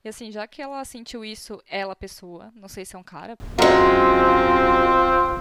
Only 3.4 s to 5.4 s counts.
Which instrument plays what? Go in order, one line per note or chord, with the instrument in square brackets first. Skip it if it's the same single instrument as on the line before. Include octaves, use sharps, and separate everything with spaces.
[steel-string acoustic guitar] F#2 G#3 [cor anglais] C4 [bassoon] F4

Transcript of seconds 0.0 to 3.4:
E assim, já que ela sentiu isso, ela, pessoa, não sei se é um cara,